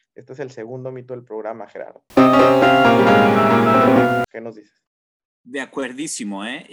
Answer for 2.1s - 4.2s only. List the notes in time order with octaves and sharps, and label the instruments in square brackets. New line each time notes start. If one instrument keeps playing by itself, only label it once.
[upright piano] C3 C4 [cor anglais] D#5
[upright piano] C#4
C3 C4
[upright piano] C3 C4 [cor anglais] F5
[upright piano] A#2 A#3
G3
[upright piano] G#2 G#3 [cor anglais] F5
[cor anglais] E5
[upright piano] A#2 A#3
[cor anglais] E5
[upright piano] C4
B3
C3 C4
[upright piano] B2 B3 [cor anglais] F5